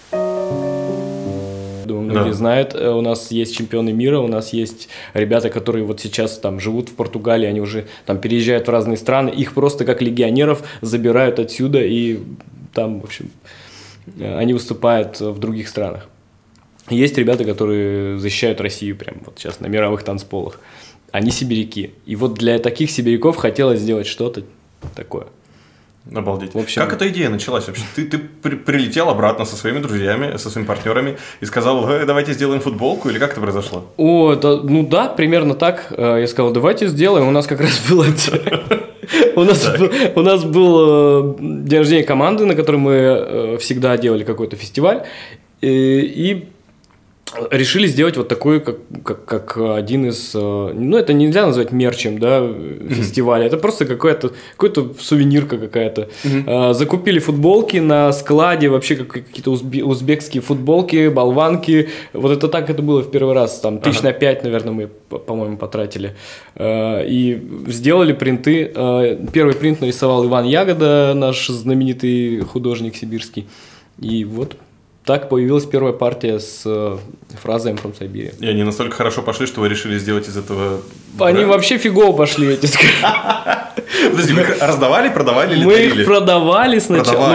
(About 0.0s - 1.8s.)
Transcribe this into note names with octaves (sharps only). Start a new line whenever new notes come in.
F#3 D#5
D5
C#3
D5
G3
G2